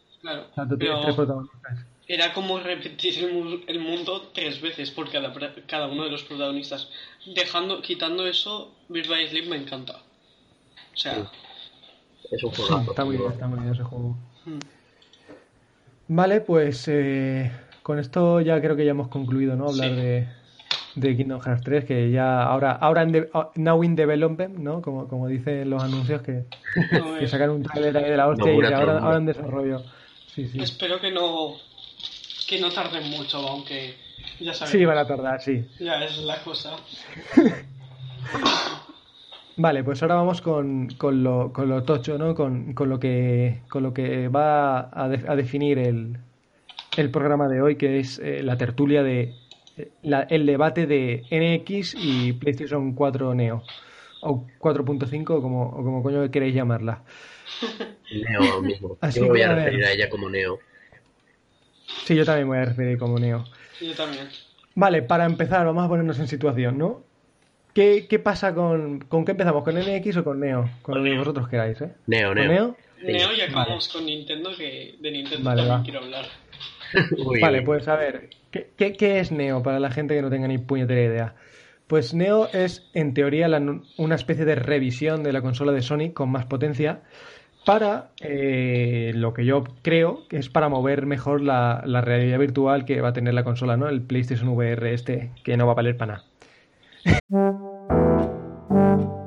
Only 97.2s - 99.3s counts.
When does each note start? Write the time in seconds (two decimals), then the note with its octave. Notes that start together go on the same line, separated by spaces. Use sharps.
97.31 G3
97.89 E2 B2 E3 A3 E4 G4
98.70 G2 D3 G3 A3